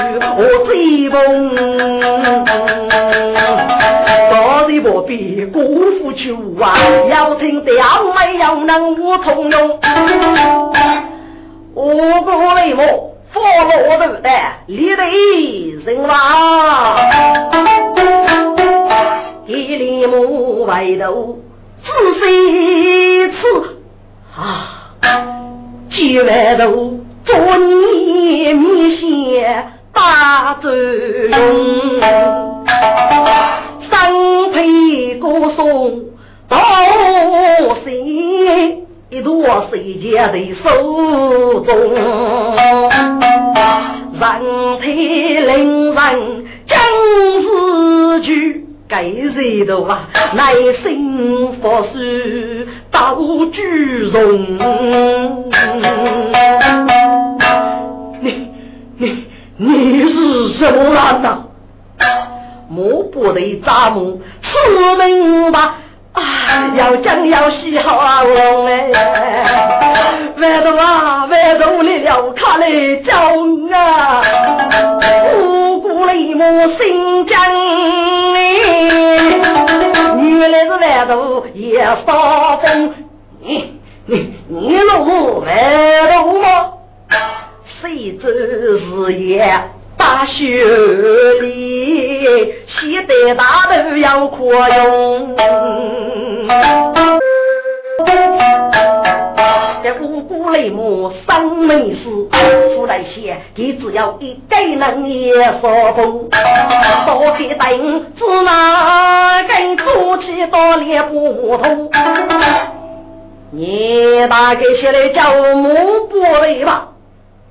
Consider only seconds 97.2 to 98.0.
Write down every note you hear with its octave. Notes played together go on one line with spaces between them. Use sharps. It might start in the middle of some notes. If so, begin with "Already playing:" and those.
Already playing: C5
C5